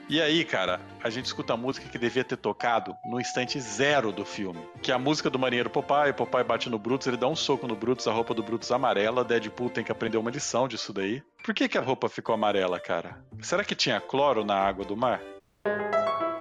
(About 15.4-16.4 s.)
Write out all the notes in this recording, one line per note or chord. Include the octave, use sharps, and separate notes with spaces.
G#3
G#4
E5
C#6
E4